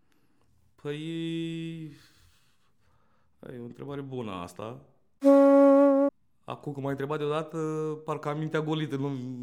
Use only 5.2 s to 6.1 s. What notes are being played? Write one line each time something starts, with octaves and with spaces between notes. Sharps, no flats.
C#4